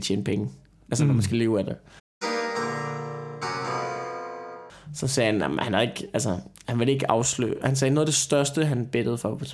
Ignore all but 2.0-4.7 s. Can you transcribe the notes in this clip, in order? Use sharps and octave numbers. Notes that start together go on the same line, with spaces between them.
A#3 D4 D#4 G4 A#4 B4
A#1 D3 A#5 D6
F#2 C3 C#4 F#4 D6
F2 B2 F3